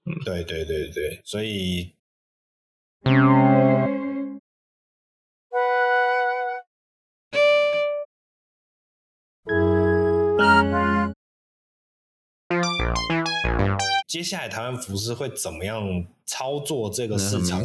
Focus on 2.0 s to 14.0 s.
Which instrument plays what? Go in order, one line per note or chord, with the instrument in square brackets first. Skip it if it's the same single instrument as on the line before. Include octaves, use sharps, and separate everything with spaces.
[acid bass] C3 [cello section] G#3 C#4 C5
[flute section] B4 F#5
[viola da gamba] D5
[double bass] F#2 E4 [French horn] G#4 [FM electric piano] G#6
[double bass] F2 C#4 [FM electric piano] G#3 F#6 [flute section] A#5 F6
[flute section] F4
[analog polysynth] F3
D6
A#1
C6
E3
G#5
A#1
G2
G5